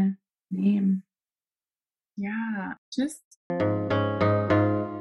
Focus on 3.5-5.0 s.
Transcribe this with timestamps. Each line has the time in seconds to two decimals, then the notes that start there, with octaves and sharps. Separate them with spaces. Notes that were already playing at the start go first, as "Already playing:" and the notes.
Already playing: F3 C4
3.60 G#2
3.90 G#2 C#4
4.21 G#2 D#4
4.50 G#2 F4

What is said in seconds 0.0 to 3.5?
to name? Yeah, just